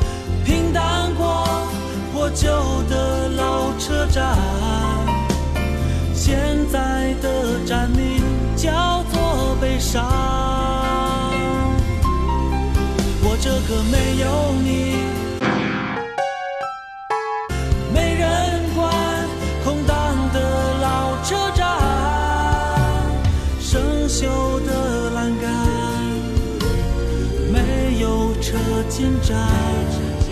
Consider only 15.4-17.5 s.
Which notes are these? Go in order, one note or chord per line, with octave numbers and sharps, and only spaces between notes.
C#2 G#2 B2 E3 G3 C4
A#4 G#5
C#5 F#5 G5
G5 E6
A4 G#5 B5 C#6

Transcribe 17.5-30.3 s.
没人管、空荡的老车站，生锈的栏杆。没有车进站，